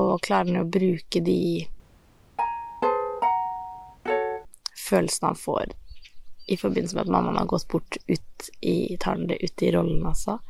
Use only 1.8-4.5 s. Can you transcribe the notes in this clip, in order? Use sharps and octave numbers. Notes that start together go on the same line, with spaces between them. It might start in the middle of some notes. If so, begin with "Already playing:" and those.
G#5 A#5
G#4 B4 C5 A5
F#5 A#5
F#4 A4 C#5